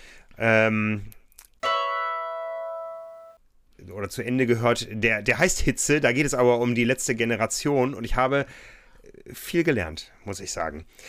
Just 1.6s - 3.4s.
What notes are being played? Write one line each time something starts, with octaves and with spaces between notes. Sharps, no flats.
B4 C#5 E5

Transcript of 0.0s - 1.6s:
Ähm,